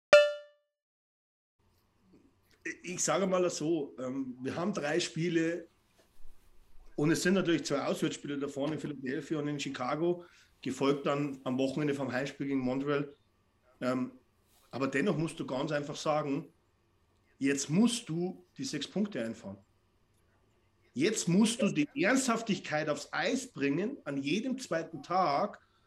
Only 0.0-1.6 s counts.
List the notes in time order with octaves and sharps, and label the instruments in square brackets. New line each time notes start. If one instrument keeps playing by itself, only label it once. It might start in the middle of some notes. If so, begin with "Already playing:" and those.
[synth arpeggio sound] D5 F6 E7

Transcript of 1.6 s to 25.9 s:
Ich sage mal so, ähm, wir haben drei Spiele und es sind natürlich zwei Auswärtsspiele davon in Philadelphia und in Chicago, gefolgt dann am Wochenende vom Heimspiel gegen Montreal. Ähm, aber dennoch musst du ganz einfach sagen, jetzt musst du die sechs Punkte einfahren. Jetzt musst du die Ernsthaftigkeit aufs Eis bringen, an jedem zweiten Tag,